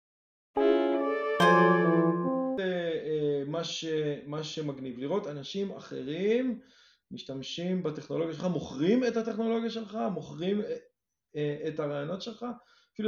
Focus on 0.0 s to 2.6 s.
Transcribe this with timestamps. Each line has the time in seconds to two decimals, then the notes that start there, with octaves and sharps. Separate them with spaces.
0.57 C#4 E4 F4 G#4
1.00 A4 D5
1.40 F3 F#3 C5 G#5
1.81 E3
2.24 C4